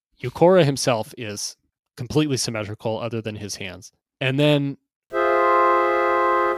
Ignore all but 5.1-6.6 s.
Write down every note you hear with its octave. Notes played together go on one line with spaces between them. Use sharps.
F4 G#4 C5 E5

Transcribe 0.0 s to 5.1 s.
Yukora himself is completely symmetrical, other than his hands, and then